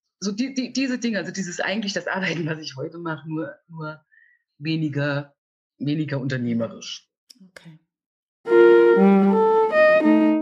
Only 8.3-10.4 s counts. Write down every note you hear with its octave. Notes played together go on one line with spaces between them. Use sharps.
F4 A#4
G3
A4
D#5
A3 D#4